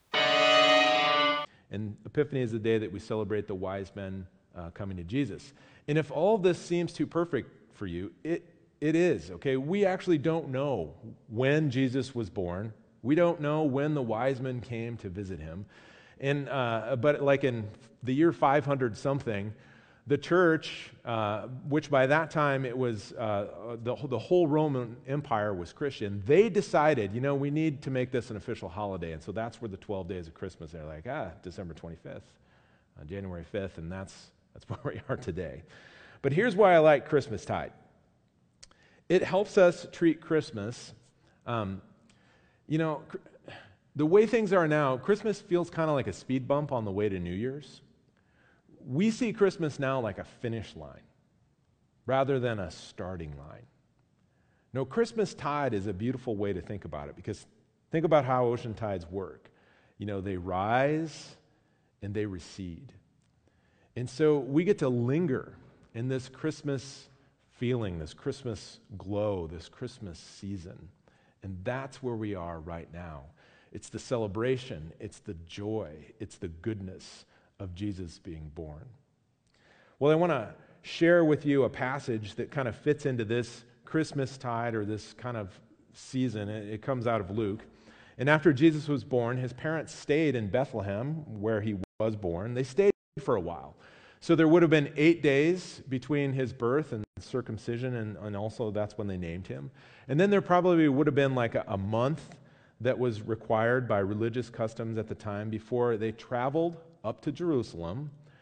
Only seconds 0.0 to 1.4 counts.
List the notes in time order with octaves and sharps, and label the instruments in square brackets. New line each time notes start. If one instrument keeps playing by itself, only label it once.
[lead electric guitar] D5 F#5 [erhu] D#5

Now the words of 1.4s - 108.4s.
And Epiphany is the day that we celebrate the wise men uh, coming to Jesus. And if all this seems too perfect for you, it, it is, okay? We actually don't know when Jesus was born. We don't know when the wise men came to visit him. And, uh, but like in the year 500 something, the church, uh, which by that time it was uh, the, the whole Roman Empire was Christian, they decided, you know, we need to make this an official holiday. And so that's where the 12 days of Christmas, they're like, ah, December 25th, uh, January 5th, and that's, that's where we are today. But here's why I like Christmas tide it helps us treat Christmas. Um, you know, the way things are now, Christmas feels kind of like a speed bump on the way to New Year's. We see Christmas now like a finish line rather than a starting line. No, Christmas tide is a beautiful way to think about it because think about how ocean tides work. You know, they rise and they recede. And so we get to linger in this Christmas feeling, this Christmas glow, this Christmas season. And that's where we are right now. It's the celebration, it's the joy, it's the goodness of Jesus being born. Well, I want to share with you a passage that kind of fits into this Christmas tide or this kind of season. It comes out of Luke. And after Jesus was born, his parents stayed in Bethlehem, where he was born. They stayed for a while. So there would have been eight days between his birth and circumcision, and, and also that's when they named him. And then there probably would have been like a, a month that was required by religious customs at the time before they traveled up to Jerusalem